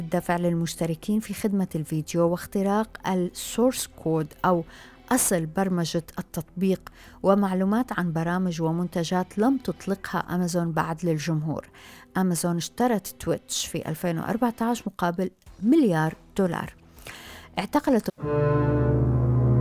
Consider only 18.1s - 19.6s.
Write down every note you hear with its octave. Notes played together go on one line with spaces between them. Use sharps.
C#2 B2 D3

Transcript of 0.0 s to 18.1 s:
الدفع للمشتركين في خدمة الفيديو واختراق ال source code أو أصل برمجة التطبيق ومعلومات عن برامج ومنتجات لم تطلقها أمازون بعد للجمهور. أمازون اشترت تويتش في 2014 مقابل مليار دولار. اعتقلت